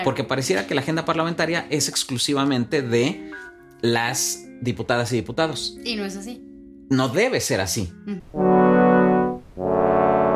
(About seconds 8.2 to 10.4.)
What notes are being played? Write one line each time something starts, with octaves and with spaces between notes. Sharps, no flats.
D3 F#3 B3 F#4
F#2 D3 A3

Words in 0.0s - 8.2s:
Porque pareciera que la agenda parlamentaria es exclusivamente de las diputadas y diputados. Y no es así. No debe ser así.